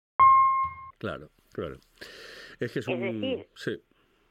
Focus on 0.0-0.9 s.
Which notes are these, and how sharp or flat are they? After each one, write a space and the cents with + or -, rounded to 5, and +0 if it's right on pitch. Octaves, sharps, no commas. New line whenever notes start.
C6 +35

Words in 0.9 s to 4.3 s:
Claro, claro. Es que es Es decir, sí.